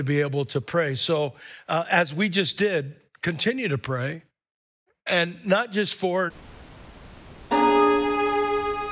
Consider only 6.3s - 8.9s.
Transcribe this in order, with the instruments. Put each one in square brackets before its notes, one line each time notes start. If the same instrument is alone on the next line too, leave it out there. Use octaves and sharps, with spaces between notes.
[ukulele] D4 C#5 A#5 [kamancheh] G#4